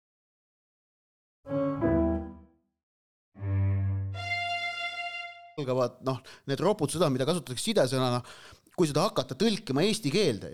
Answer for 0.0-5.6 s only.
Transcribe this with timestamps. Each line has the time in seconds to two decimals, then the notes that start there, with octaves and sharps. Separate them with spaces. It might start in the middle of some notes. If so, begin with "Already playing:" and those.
1.47 D3 C#4
1.81 D#2 G3 B3 E4
3.38 G2
4.15 F5